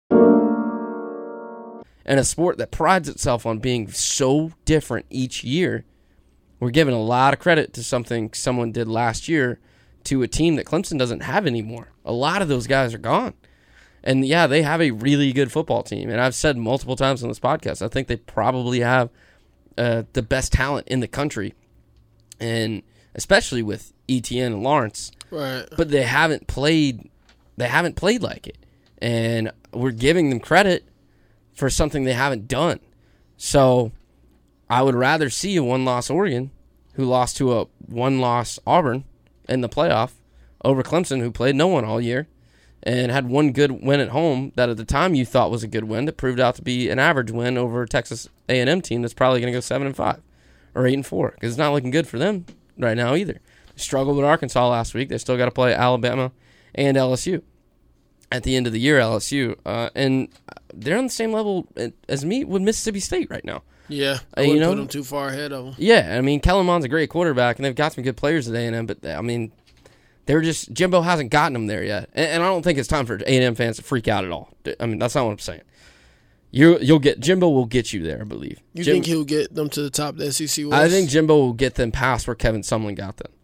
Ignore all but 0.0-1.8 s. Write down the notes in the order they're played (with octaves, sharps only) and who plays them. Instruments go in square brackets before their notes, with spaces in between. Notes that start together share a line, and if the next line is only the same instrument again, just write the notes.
[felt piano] F#3 A3 A#3 D4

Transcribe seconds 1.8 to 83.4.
And a sport that prides itself on being so different each year, we're giving a lot of credit to something someone did last year to a team that Clemson doesn't have anymore. A lot of those guys are gone. And yeah, they have a really good football team. And I've said multiple times on this podcast, I think they probably have uh, the best talent in the country. And especially with Etienne and Lawrence right. but they haven't played they haven't played like it and we're giving them credit for something they haven't done so i would rather see a one loss oregon who lost to a one loss auburn in the playoff over clemson who played no one all year and had one good win at home that at the time you thought was a good win that proved out to be an average win over a texas a&m team that's probably going to go 7 and 5 or 8 and 4 because it's not looking good for them right now either struggled with Arkansas last week. They still got to play Alabama and LSU at the end of the year. LSU uh, and they're on the same level as me with Mississippi State right now. Yeah, Uh, I you know- put them too far ahead of them. Yeah, I mean Kellen Mond's a great quarterback, and they've got some good players at A and M. But I mean, they're just Jimbo hasn't gotten them there yet, and, and I don't think it's time for A and M fans to freak out at all. I mean, that's not what I'm saying. You you'll get Jimbo will get you there, I believe. You Jim- think he'll get them to the top of the SEC West? I think Jimbo will get them past where Kevin Sumlin got them.